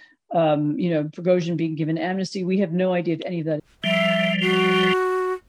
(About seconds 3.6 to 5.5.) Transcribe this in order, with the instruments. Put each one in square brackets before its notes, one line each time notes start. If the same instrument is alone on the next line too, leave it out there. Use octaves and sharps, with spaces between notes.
[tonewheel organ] F3 G3 [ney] E5
[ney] F#4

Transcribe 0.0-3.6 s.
um, you know, Prigozhin being given amnesty, we have no idea if any of that